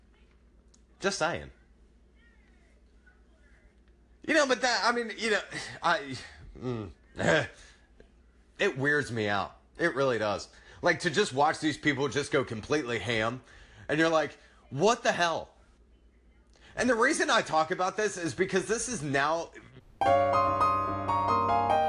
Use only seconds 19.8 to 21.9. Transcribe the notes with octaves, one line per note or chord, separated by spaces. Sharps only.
G5
G2 C#5 F5
C6 D#6
G2
C6 D#6
G2
A#5 C#6
A#3 C6 D#6
F5 G#5
D#5 G5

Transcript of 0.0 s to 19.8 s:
Just saying. You know, but that, I mean, you know, I, mm, it weirds me out. It really does. Like to just watch these people just go completely ham, and you're like, what the hell? And the reason I talk about this is because this is now